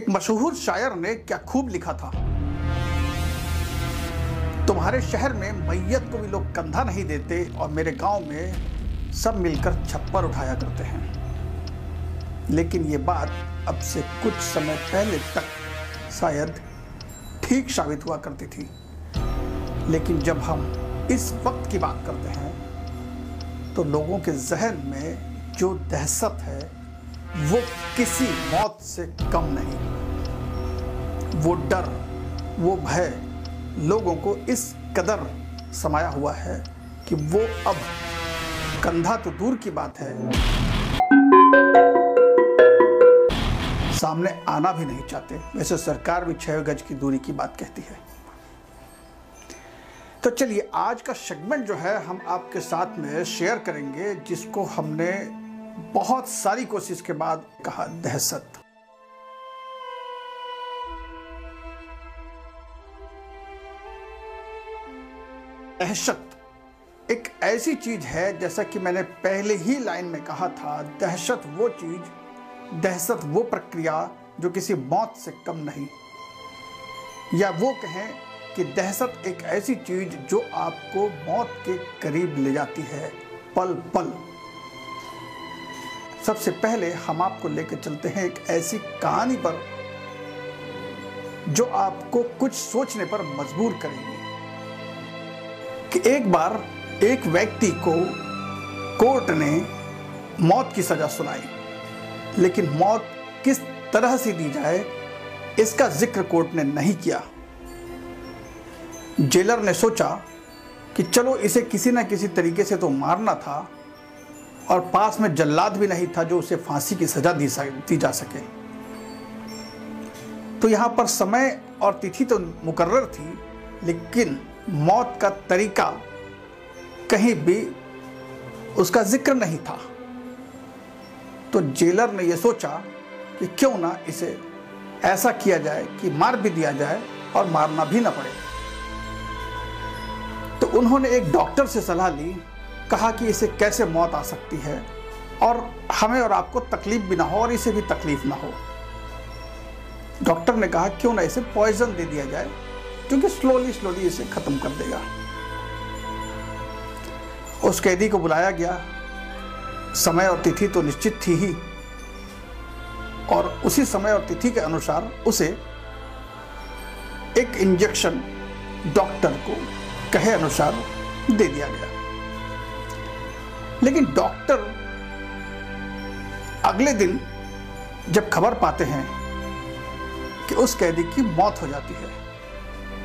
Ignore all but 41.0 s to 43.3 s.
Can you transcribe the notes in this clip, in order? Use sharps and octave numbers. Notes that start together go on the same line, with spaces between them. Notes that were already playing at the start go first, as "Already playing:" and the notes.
Already playing: F#5
C#4
F#4
C#5
B4 F5
F4
B4
F4
B4 D#5
F4
B4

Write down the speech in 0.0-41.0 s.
एक मशहूर शायर ने क्या खूब लिखा था। तुम्हारे शहर में मैयत को भी लोग कंधा नहीं देते और मेरे गाँव में सब मिलकर छप्पर उठाया करते हैं। लेकिन ये बात अब से कुछ समय पहले तक शायद ठीक साबित हुआ करती थी। लेकिन जब हम इस वक्त की बात करते हैं तो लोगों के जहन में जो दहशत है वो किसी मौत से कम नहीं। वो डर, वो भय लोगों को इस कदर समाया हुआ है कि वो अब कंधा तो दूर की बात है।